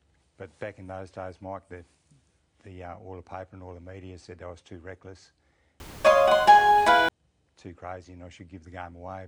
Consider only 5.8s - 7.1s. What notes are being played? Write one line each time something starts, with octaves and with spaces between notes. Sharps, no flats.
C#5 D#5 F5 C6
F#5 C6
G#4 G#5
E4 B4 F5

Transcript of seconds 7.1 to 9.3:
too crazy, and I should give the game away.